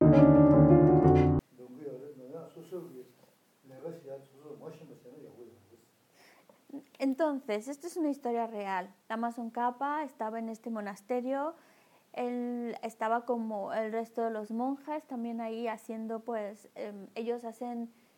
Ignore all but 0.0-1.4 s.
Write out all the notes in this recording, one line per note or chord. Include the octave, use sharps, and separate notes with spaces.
D#2 D3 D#4
C#4
D4
D4
D#2 D3 C#4
F4
F#4
F2 D3 F#4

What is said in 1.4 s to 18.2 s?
농구를 너나 수수비 내가 시야 수수 멋있는 것은 여고 Entonces, esto es una historia real. Lama Tsongkhapa estaba en este monasterio, él estaba como el resto de los monjes también ahí haciendo, pues, em, ellos hacen,